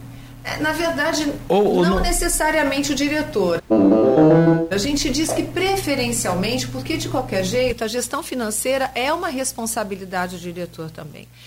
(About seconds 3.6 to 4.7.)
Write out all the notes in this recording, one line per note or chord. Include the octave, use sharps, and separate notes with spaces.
A2
G2
A2
C3
D#3
E3
E3